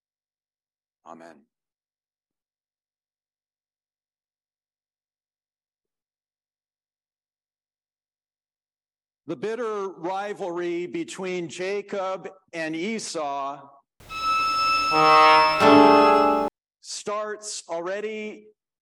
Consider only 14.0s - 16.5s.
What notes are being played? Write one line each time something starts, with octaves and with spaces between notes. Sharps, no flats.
E6
D#3
G3 A3 D4 G#4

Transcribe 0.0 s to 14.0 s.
Amen. The bitter rivalry between Jacob and Esau